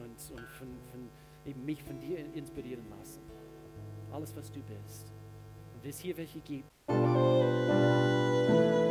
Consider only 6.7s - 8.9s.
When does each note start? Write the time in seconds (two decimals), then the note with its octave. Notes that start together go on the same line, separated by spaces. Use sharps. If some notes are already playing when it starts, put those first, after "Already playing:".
6.88 B2 G3 D4 F4 A4
7.05 D5
7.15 C5
7.41 B4
7.67 B2 G3 D4 F4
8.47 E3 A3 E4